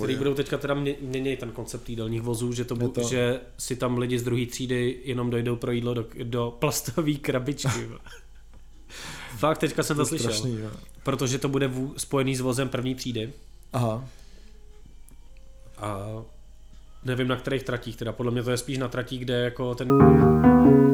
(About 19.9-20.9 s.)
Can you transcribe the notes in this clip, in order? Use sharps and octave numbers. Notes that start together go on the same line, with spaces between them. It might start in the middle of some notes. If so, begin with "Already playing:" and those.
Already playing: C#3 D#6
D#2
D#2
B3
C#3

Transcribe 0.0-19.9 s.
Který budou teďka teda měnit ten koncept jídelních vozů, že, to, to... že si tam lidi z druhé třídy jenom dojdou pro jídlo do, do plastové krabičky. Fakt, teďka jsem to, to slyšel. Strašný, protože to bude spojený s vozem první třídy. Aha. A nevím na kterých tratích, teda podle mě to je spíš na tratích, kde jako ten